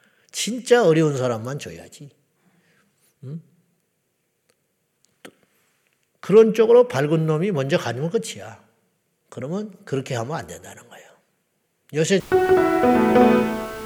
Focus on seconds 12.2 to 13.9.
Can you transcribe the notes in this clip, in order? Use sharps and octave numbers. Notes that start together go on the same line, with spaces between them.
F#4
F#4
E4
B3
A3
F#3
B3
A3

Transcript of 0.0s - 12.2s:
진짜 어려운 사람만 줘야지. 응? 그런 쪽으로 밝은 놈이 먼저 가면 끝이야. 그러면 그렇게 하면 안 된다는 거예요. 요새